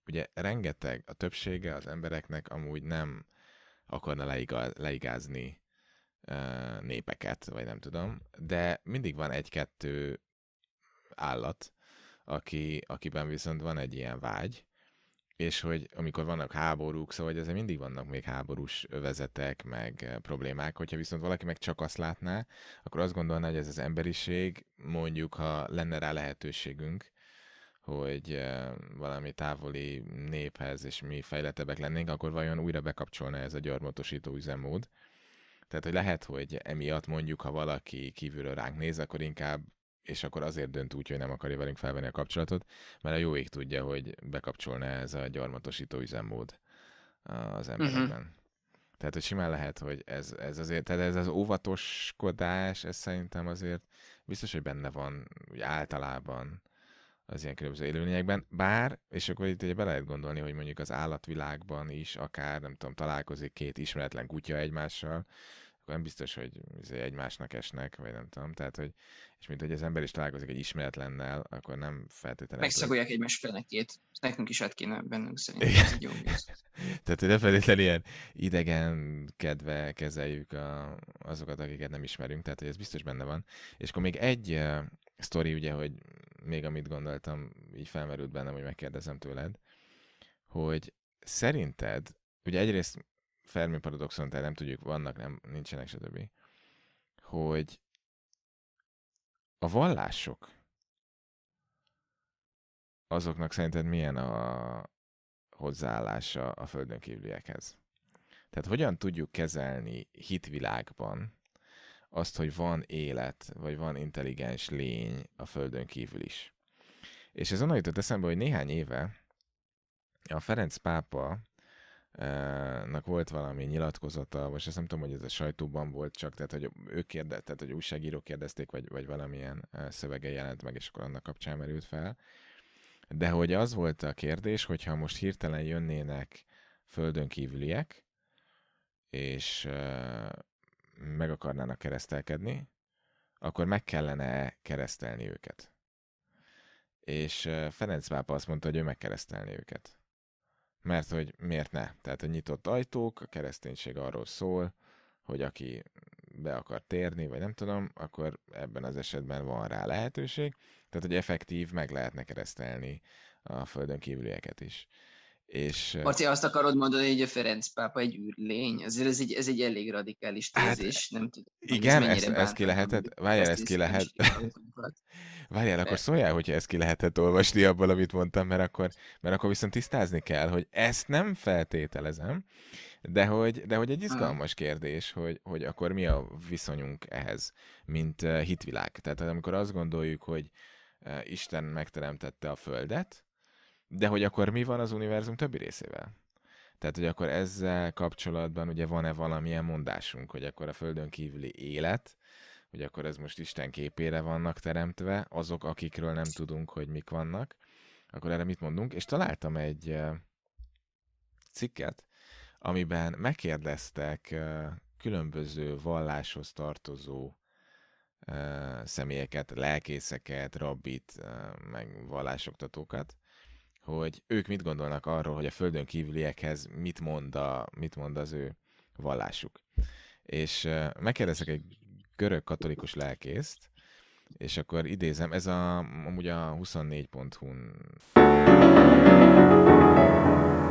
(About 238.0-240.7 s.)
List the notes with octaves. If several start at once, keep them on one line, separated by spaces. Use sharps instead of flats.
D2 F#4 A4
C#3 F#3 D4 F#4
C#4 E4
D2 B3 D4
C#4
C#3 F#3 B3 D4
C#4 E4
F#1 D4 F#4
E4 G#4
E2 D3 G#3 F#4 A4
E4 G#4
F#1 C#5 E5
E2 D3 G#3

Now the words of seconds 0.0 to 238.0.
ugye rengeteg, a többsége az embereknek amúgy nem akarna leigáz, leigázni népeket, vagy nem tudom, de mindig van egy-kettő állat, aki, akiben viszont van egy ilyen vágy, és hogy amikor vannak háborúk, szóval ezzel mindig vannak még háborús övezetek, meg problémák, hogyha viszont valaki meg csak azt látná, akkor azt gondolná, hogy ez az emberiség, mondjuk, ha lenne rá lehetőségünk, hogy valami távoli néphez, és mi fejlettebbek lennénk, akkor vajon újra bekapcsolna ez a gyarmatosító üzemmód, tehát, hogy lehet, hogy emiatt mondjuk, ha valaki kívülről ránk néz, akkor inkább, és akkor azért dönt úgy, hogy nem akarja velünk felvenni a kapcsolatot, mert a jó ég tudja, hogy bekapcsolna ez a gyarmatosító üzemmód az emberekben. Uh-huh. Tehát, hogy simán lehet, hogy ez, ez azért, tehát ez az óvatoskodás, ez szerintem azért biztos, hogy benne van úgy általában az ilyen különböző élőlényekben, bár, és akkor itt ugye be lehet gondolni, hogy mondjuk az állatvilágban is akár, nem tudom, találkozik két ismeretlen kutya egymással, akkor nem biztos, hogy izé egymásnak esnek, vagy nem tudom, tehát, hogy, és mint hogy az ember is találkozik egy ismeretlennel, akkor nem feltétlenül... Megszagolják egymás fenekét, nekünk is át kéne bennünk szerintem, ez egy jó Tehát, hogy ne feltétlenül ilyen idegen kedve kezeljük a, azokat, akiket nem ismerünk, tehát, hogy ez biztos benne van. És akkor még egy sztori, ugye, hogy még amit gondoltam, így felmerült bennem, hogy megkérdezem tőled, hogy szerinted, ugye egyrészt Fermi paradoxon, tehát nem tudjuk, vannak, nem, nincsenek, stb. Hogy a vallások azoknak szerinted milyen a hozzáállása a földön kívüliekhez? Tehát hogyan tudjuk kezelni hitvilágban azt, hogy van élet, vagy van intelligens lény a Földön kívül is. És ez onnan jutott eszembe, hogy néhány éve a Ferenc pápa nak volt valami nyilatkozata, most ezt nem tudom, hogy ez a sajtóban volt csak, tehát hogy ők kérdezték, tehát hogy újságírók kérdezték, vagy, vagy valamilyen szövege jelent meg, és akkor annak kapcsán merült fel. De hogy az volt a kérdés, hogyha most hirtelen jönnének földön kívüliek, és meg akarnának keresztelkedni, akkor meg kellene keresztelni őket. És Ferenc pápa azt mondta, hogy ő megkeresztelni őket. Mert hogy miért ne? Tehát a nyitott ajtók, a kereszténység arról szól, hogy aki be akar térni, vagy nem tudom, akkor ebben az esetben van rá lehetőség. Tehát, hogy effektív meg lehetne keresztelni a földön kívülieket is. És, Marci, azt akarod mondani, hogy a Ferenc pápa egy űrlény? Azért ez egy, ez egy elég radikális hát, tézés, hát, nem tudom. Igen, ez ezt, ezt ki lehetett, várjál, ezt ki lehet. Várjál, akkor szóljál, hogyha ezt ki lehetett olvasni abból, amit mondtam, mert akkor, mert akkor viszont tisztázni kell, hogy ezt nem feltételezem, de hogy, de hogy egy izgalmas kérdés, hogy, hogy akkor mi a viszonyunk ehhez, mint hitvilág. Tehát amikor azt gondoljuk, hogy Isten megteremtette a Földet, de hogy akkor mi van az univerzum többi részével? Tehát, hogy akkor ezzel kapcsolatban ugye van-e valamilyen mondásunk, hogy akkor a Földön kívüli élet, hogy akkor ez most Isten képére vannak teremtve, azok, akikről nem tudunk, hogy mik vannak, akkor erre mit mondunk? És találtam egy cikket, amiben megkérdeztek különböző valláshoz tartozó személyeket, lelkészeket, rabbit, meg vallásoktatókat, hogy ők mit gondolnak arról, hogy a földön kívüliekhez mit mond, a, mit mond az ő vallásuk. És megkérdezek egy görög katolikus lelkészt, és akkor idézem, ez a, amúgy a 24.hu-n